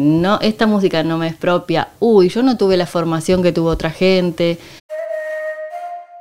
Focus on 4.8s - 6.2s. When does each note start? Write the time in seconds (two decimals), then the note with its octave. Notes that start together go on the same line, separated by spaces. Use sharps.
4.90 D#5
4.99 E5
5.09 D#5
5.71 F5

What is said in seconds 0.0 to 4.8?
no esta música no me es propia, uy, yo no tuve la formación que tuvo otra gente,